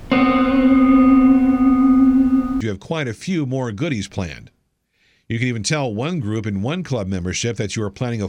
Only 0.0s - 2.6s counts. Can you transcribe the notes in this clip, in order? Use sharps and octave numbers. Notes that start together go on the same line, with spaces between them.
B3 C4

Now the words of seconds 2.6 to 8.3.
you have quite a few more goodies planned. You can even tell one group in one club membership that you are planning a